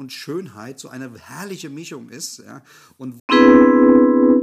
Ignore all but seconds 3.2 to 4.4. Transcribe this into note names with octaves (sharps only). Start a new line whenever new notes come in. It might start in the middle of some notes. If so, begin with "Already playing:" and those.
B3 C4 D4 E4 G#4 B4